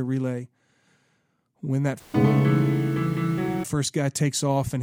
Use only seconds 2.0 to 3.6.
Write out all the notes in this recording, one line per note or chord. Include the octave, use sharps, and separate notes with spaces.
C#3 G#3 B3 D#4
A3
E3
E3
E3
F#3